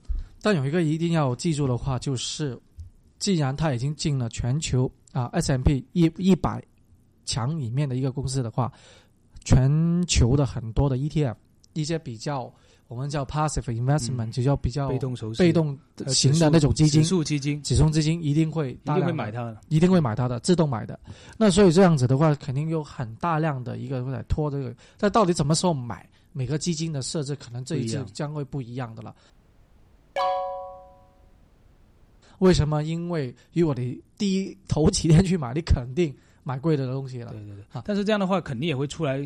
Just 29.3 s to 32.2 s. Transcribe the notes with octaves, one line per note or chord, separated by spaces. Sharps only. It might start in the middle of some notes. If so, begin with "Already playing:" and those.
C#5 F#5 B5 C#6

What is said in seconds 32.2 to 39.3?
为什么？因为如果你第一头几天去买，你肯定。买贵的东西了，对对对，但是这样的话肯定也会出来。